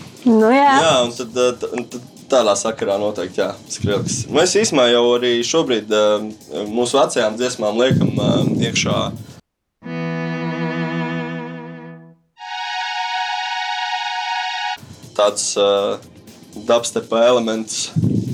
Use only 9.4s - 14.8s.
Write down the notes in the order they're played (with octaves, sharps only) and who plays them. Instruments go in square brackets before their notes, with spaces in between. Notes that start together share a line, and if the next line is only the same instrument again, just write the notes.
[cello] E3 B3
[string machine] F#5 G#5 A#5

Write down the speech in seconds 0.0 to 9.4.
Nu, jā. Jā, un tad, tad tādā sakarā noteikti jā, skrils. Mēs īstenībā jau arī šobrīd uh, mūsu vecajām dziesmām liekam uh, iekšā